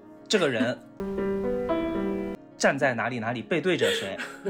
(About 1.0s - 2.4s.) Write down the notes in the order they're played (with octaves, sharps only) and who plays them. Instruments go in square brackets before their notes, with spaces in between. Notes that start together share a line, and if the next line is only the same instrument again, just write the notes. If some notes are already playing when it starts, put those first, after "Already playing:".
Already playing: [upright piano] G3
G3
B3
E4
G3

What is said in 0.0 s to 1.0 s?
这个人